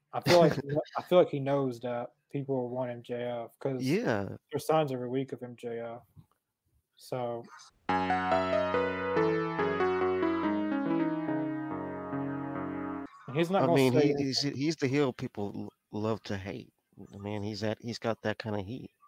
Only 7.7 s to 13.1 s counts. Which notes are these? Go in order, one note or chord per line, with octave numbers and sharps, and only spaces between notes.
F#2 G#5
F#5
F#2 E5
D#5
F#2 B4
E3 A4
F#2 G#4
F#4
F#2 F#4
E4
G#3 D#4
C#4
E3 E4
D#4
C#3 D#4
F#2
C#3
F#2